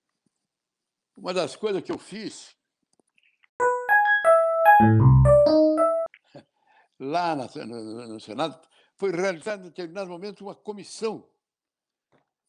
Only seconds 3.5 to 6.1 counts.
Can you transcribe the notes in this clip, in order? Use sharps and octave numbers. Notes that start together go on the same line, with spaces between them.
B4
G#5
G#6
E5
G#5
A2
C2
D5
D#4
E5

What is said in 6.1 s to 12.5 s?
lá no, Senado foi realizar, em determinado momento, uma comissão